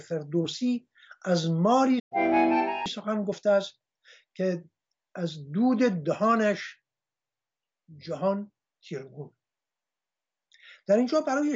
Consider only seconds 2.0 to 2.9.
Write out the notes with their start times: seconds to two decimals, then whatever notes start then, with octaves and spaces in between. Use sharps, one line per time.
2.13 B2 G3 B3 E4 F5 G5
2.31 F#5 G#5
2.48 G5 A5
2.66 G#5 A#5